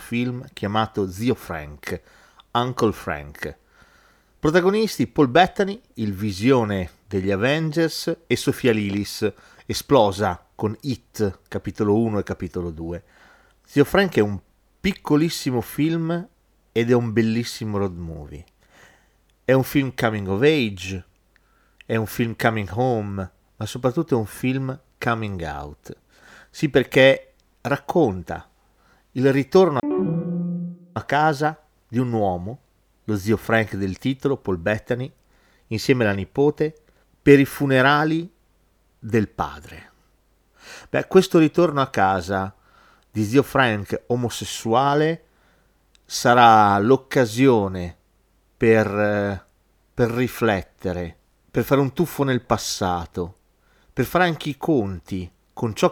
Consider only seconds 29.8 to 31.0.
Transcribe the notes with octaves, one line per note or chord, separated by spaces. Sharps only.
D4
F#4
G3
E3
F3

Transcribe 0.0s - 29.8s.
film chiamato Zio Frank, Uncle Frank. Protagonisti Paul Bettany, il visione degli Avengers, e Sofia Lilis, esplosa con It, capitolo 1 e capitolo 2. Zio Frank è un piccolissimo film ed è un bellissimo road movie. È un film coming of age, è un film coming home, ma soprattutto è un film coming out. Sì, perché racconta il ritorno